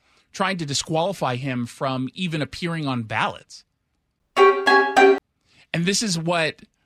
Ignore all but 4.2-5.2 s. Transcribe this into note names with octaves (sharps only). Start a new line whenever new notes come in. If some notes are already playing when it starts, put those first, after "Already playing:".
C#4 G4 G5
C#4 G4 G#5
C#4 E4 G4 G5